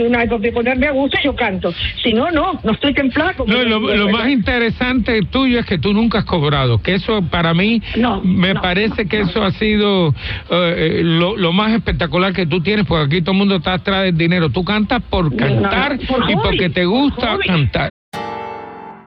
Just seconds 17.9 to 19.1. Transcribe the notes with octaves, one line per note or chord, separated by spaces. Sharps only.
C2 F2 A2 A#3 D4 A4 A#4 G#5